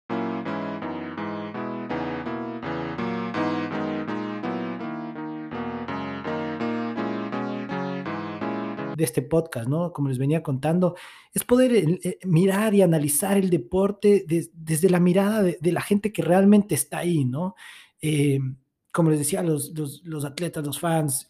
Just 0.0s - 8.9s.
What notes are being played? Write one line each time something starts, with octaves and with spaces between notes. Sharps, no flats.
A#2 F#3 A#3 C#4 E4
G#2 E3 G#3 C#4 E4
F#2 E3 B3 D#4
G#2 E3 G#3
B2 G#3 B3 E4
E2 C#3 E3 B3 D#4
B2 A#3 E4
E2 C#3 E3
A#2 F#3 A#3
G#2 E3 B3 D#4
F#2 D#3 G#3 B3 D#4
A#2 G#3 D#4
A#2 F#3 B3 E4
D#3 A#3 E4
D#3 A#3 D#4
E2 B2 A#3
F#2 C#3 G#3
F#2 D#3 A#3 D#4
A#2 A#3 D#4
A#2 G#3 C#4 E4
B2 G#3 C#4
C#3 F#3 C#4
G#2 E3 G#3
A#2 G#3 C#4 E4
C#3 E3 G#3